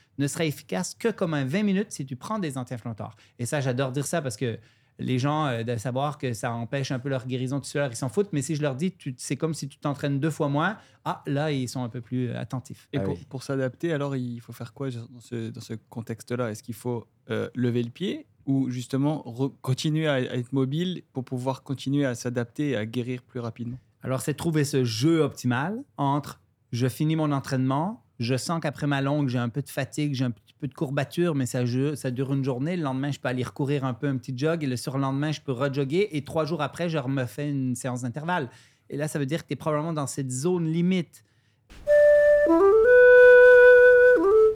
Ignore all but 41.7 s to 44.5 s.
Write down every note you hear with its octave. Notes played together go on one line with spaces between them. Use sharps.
D5
E4
G4
A4
B4
E4
G4
A4